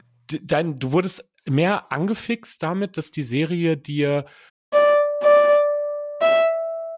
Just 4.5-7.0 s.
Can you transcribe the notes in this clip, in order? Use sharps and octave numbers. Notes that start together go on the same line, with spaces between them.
D5
D5
E5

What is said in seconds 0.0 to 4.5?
dein, du wurdest mehr angefixt damit, dass die Serie dir